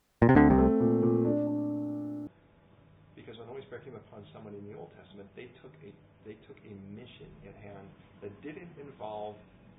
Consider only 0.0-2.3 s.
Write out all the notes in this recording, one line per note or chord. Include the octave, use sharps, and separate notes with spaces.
A#2
C3
D2 D3 C4
C2 C3
A3
A#2
A#2
D4
D4